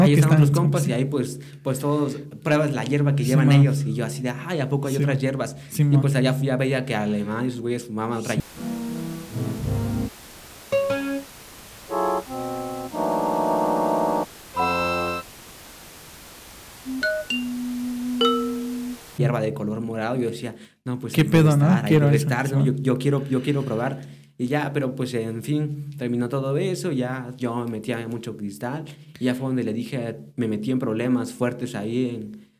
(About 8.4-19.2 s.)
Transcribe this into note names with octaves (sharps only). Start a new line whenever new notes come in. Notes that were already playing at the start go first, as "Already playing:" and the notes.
E3 G3 A#3
E3
A2 C3 E3 G#3 A3 B3
G#1 C#2 C3 D#3 A#3 C4
C#5
C#4
F#3 E4 F4 G#4 A4 C#5
B2 C4
E3 F#3 A3 A#3 D4 D#4
F2 C5 F#5 B5 E6
C4
D#5 F#6
B3 F7
A#4 E6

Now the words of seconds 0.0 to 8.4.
ahí Que están están- otros compas y ahí pues, pues todos pruebas la hierba que Sí, llevan man. ellos y yo así de, ay, ¿a poco hay Sí, otras hierbas? Sí, y pues allá fui, ya veía que alemán y sus güeyes fumaban otra Sí.